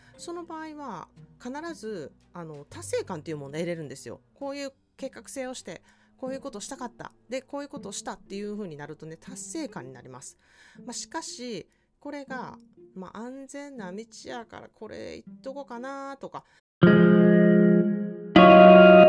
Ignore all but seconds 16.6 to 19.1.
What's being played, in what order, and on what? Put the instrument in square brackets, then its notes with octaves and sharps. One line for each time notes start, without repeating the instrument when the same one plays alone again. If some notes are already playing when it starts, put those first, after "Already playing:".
[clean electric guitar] F3 G#3
[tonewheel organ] F#3 D#5 F5 [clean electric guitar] E4 F4 C#5